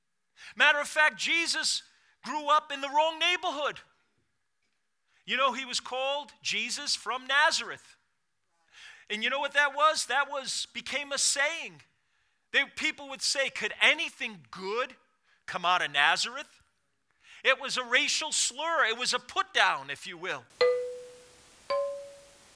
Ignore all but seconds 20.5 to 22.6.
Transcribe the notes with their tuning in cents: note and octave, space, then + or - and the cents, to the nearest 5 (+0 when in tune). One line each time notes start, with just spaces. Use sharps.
B4 +5 D6 +45
C#5 +25 C6 +0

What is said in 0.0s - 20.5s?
Matter of fact, Jesus grew up in the wrong neighborhood. You know, he was called Jesus from Nazareth. And you know what that was? That was became a saying. They, people would say, Could anything good come out of Nazareth? it was a racial slur, it was a put down, if you will.